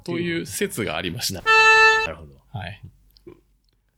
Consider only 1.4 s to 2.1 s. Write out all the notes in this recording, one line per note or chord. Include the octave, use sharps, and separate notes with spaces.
A4